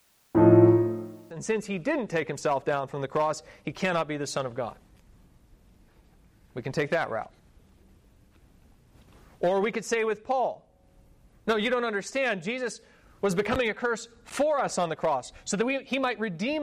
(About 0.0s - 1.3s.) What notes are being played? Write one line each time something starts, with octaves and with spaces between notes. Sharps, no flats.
A2 F3 A3 D#4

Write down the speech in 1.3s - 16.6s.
And since he didn't take himself down from the cross, he cannot be the Son of God. We can take that route. Or we could say with Paul, no, you don't understand. Jesus was becoming a curse for us on the cross so that we, he might redeem